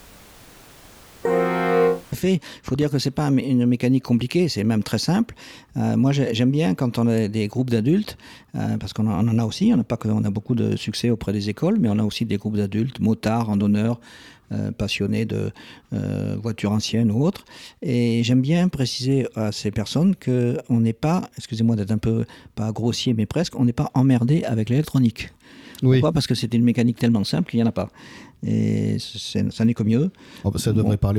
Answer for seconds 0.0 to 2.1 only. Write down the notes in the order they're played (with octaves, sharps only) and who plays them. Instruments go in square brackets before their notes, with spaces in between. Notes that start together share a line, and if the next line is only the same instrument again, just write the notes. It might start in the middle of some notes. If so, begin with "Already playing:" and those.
[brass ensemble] F3 C4 F#4 [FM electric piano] A#4